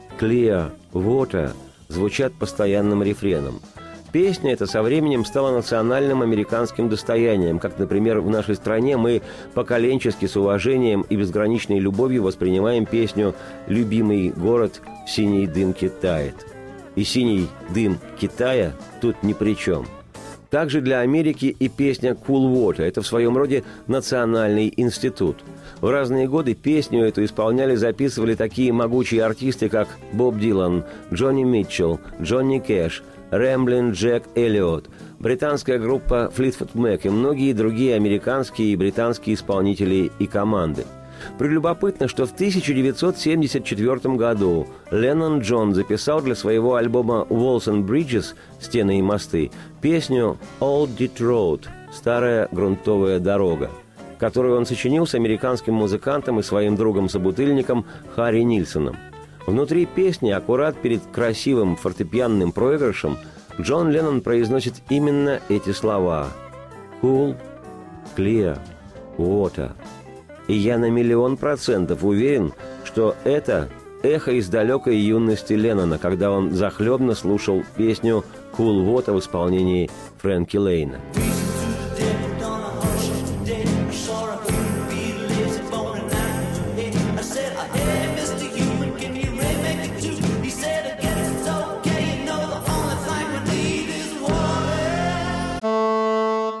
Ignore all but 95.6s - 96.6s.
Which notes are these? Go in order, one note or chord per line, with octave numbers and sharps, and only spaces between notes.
A3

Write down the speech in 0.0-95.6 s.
«clear», «water» звучат постоянным рефреном. Песня эта со временем стала национальным американским достоянием, как, например, в нашей стране мы поколенчески с уважением и безграничной любовью воспринимаем песню «Любимый город в синей дымке тает». И синий дым Китая тут ни при чем. Также для Америки и песня «Cool Water»– это в своем роде национальный институт. В разные годы песню эту исполняли, записывали такие могучие артисты, как Боб Дилан, Джонни Митчелл, Джонни Кэш, Рэмблин Джек Эллиот, британская группа Fleetwood Mac и многие другие американские и британские исполнители и команды. Прелюбопытно, что в 1974 году Леннон Джон записал для своего альбома «Walls and Bridges» «Стены и мосты» песню «Old Dit Road» «Старая грунтовая дорога», которую он сочинил с американским музыкантом и своим другом-собутыльником Харри Нильсоном. Внутри песни, аккурат перед красивым фортепианным проигрышем, Джон Леннон произносит именно эти слова «Cool», «Clear», «Water». И я на миллион процентов уверен, что это эхо из далекой юности Леннона, когда он захлебно слушал песню «Cool Water» в исполнении Фрэнки Лейна.